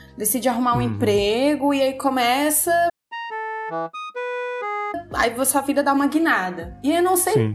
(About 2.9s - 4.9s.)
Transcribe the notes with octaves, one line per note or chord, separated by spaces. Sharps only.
A#5
A4
E3
D#6
B4
G#4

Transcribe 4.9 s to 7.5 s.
aí sua vida dá uma guinada. E eu não sei Sim.